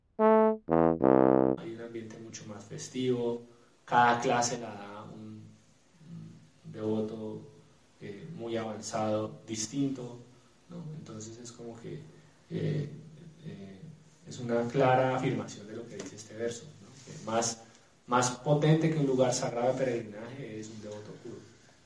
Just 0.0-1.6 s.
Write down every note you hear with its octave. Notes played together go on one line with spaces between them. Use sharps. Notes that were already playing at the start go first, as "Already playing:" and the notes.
A3
E2
C2